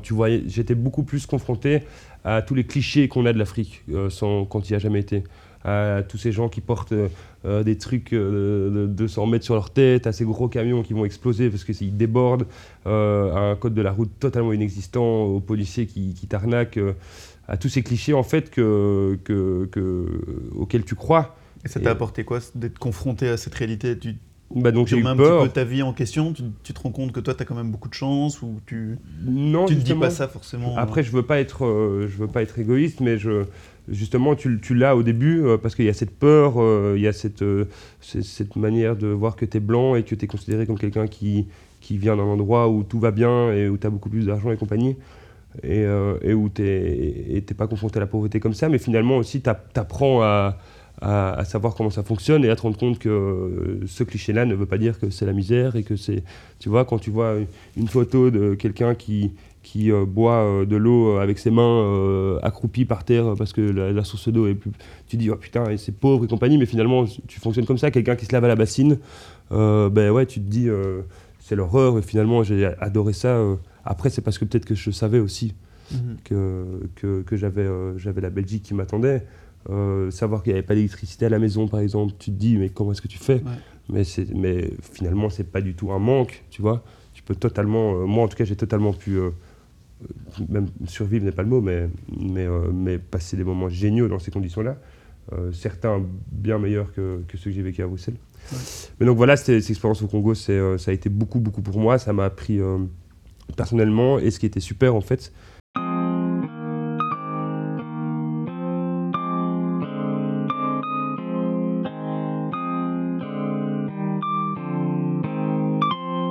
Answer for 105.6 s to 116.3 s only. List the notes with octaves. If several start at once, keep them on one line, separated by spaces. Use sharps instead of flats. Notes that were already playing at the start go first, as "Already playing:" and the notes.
F3 G#3 C4 D#6
D#3
A#3
D#6
D#3 G#3 C4 D6
D#3 A#3
F3 C4
F3 G#3 C4 D6
D3 G#3 C4
D3 G#3 C4 D6
D#6
F3 G#3 C4
D#3 G#3 C4
F3 G#3 C4 D#6
D3 G#3 C4
D#3 G3
D6
D3 F3 C4
D#3 G#3 C4
D6
F3 C4 C6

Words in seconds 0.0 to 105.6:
Tu voyais, j'étais beaucoup plus confronté à tous les clichés qu'on a de l'Afrique, sans, quand il n'y a jamais été. À tous ces gens qui portent des trucs de 200 mètres sur leur tête, à ces gros camions qui vont exploser parce qu'ils débordent, à un code de la route totalement inexistant, aux policiers qui, t'arnaquent, à tous ces clichés en fait que, que, que- auxquels tu crois. Et ça t'a apporté quoi d'être confronté à cette réalité? Tu, Bah donc tu j'ai eu remets un peur. petit peu ta vie en question tu, tu te rends compte que toi t'as quand même beaucoup de chance ou tu, Non, tu te dis pas ça forcément Après, je veux pas être, euh, je veux pas être égoïste, mais je, justement, tu, tu l'as au début euh, parce qu'il y a cette peur, euh, il y a cette, cette manière de voir que tu es blanc et que tu es considéré comme quelqu'un qui, qui vient d'un endroit où tout va bien et où tu as beaucoup plus d'argent et compagnie. Et, et où tu n'es pas confronté à la pauvreté comme ça, mais finalement aussi tu apprends à, à, à savoir comment ça fonctionne et à te rendre compte que euh, ce cliché-là ne veut pas dire que c'est la misère et que c'est, tu vois, quand tu vois une photo de quelqu'un qui, qui euh, boit euh, de l'eau avec ses mains euh, accroupies par terre parce que la, la source d'eau est plus. Tu dis, oh putain, c'est pauvre et compagnie, mais finalement, tu fonctionnes comme ça. Quelqu'un qui se lave à la bassine, ben ouais, tu te dis, c'est l'horreur, et finalement, j'ai adoré ça. Après, c'est parce que peut-être que je savais aussi Mhm. que, que, que j'avais j'avais la Belgique qui m'attendait. Euh, savoir qu'il n'y avait pas d'électricité à la maison, par exemple, tu te dis, mais comment est-ce que tu fais? Ouais. mais, c'est- mais finalement, c'est pas du tout un manque, tu vois. Tu peux totalement, euh, moi en tout cas, j'ai totalement pu, euh, même survivre n'est pas le mot, mais, mais, mais passer des moments géniaux dans ces conditions-là. Certains bien meilleurs que, que ceux que j'ai vécu à Bruxelles. Ouais. Mais donc voilà, cette expérience au Congo, c'est, ça a été beaucoup, beaucoup pour moi. Ça m'a appris personnellement. Et ce qui était super, en fait,